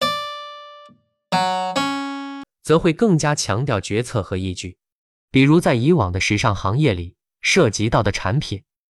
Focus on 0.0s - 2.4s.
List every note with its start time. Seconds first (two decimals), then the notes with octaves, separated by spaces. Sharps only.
0.02 D5
1.32 F#3
1.76 C#4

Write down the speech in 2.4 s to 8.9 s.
则会更加强调决策和依据，比如在以往的时尚行业里涉及到的产品，